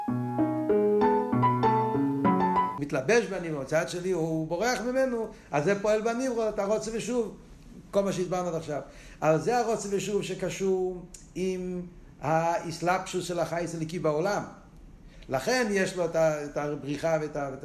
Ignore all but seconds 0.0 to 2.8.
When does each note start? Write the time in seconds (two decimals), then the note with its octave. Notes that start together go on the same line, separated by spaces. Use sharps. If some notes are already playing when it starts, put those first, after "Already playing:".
Already playing: G#5
0.08 B2
0.38 D#4
0.69 G#3
1.01 B3 A5
1.32 B2
1.42 B5
1.63 A3 A5
1.94 C#3
2.25 F#3 B5
2.40 A5
2.56 B5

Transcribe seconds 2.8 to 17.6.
מתלבש בניברו, מצד שני הוא בורח ממנו, אז זה פועל בניברו, אתה רוצה ושוב. כל מה שהסברנו עד עכשיו. אבל זה הרוצה ושוב שקשור עם האסלאפשוס של החייס הליקי בעולם. לכן יש לו את הבריחה ואת את,